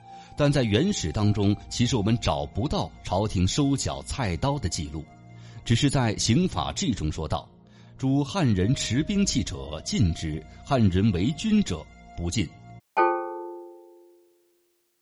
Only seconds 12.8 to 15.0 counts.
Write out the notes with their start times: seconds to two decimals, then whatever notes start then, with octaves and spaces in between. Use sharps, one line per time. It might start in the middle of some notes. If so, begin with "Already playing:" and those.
12.97 F4 G#4 A4 C5 G5 A5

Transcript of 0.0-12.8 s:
但在原始当中，其实我们找不到朝廷收缴菜刀的记录，只是在《刑法志》中说道。诸汉人持兵器者禁之，汉人为军者不禁。